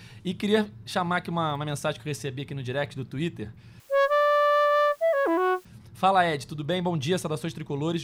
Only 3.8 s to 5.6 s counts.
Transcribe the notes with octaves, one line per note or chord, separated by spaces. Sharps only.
C#5
D5
E5
C#5
E4
F#4